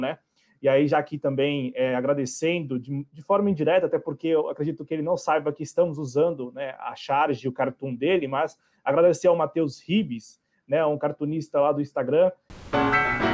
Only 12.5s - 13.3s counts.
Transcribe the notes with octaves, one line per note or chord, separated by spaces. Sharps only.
A#2 C#3 G#3 C#5 F#5 A5
E6 G6 B6 C#7 E7
B1
A2 C3 G3 A#3 E4 F#4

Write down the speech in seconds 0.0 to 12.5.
né? E aí, já aqui também é, agradecendo de, de, forma indireta, até porque eu acredito que ele não saiba que estamos usando né, a charge o cartoon dele, mas agradecer ao Matheus Ribes, né, um cartunista lá do Instagram,